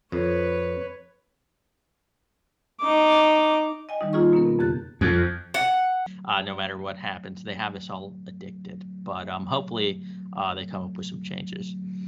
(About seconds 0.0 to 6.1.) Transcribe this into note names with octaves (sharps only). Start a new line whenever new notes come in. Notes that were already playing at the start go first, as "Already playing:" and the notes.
F2 B4 C#5
D#4 D6
D#5 G5 G#5
D#3 G3 D#4
A#3 D#4 F4 G#4 D#5 C#6
B2 A#3 C#4 D#4 A#4
B3
F2 C#3 G4 F#6 A6
F2
F#5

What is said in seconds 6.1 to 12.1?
uh, no matter what happens. They have us all addicted. But um, hopefully, uh, they come up with some changes.